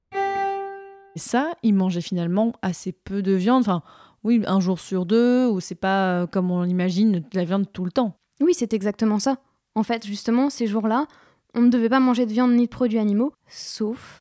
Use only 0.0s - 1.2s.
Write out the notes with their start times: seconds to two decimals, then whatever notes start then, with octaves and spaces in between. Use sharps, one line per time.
0.13 G4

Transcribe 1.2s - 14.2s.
ça, ils mangeaient finalement assez peu de viande. Enfin, oui, un jour sur deux, ou c'est pas euh, comme on l'imagine, de la viande tout le temps. Oui, c'est exactement ça. En fait, justement, ces jours-là, on ne devait pas manger de viande ni de produits animaux, sauf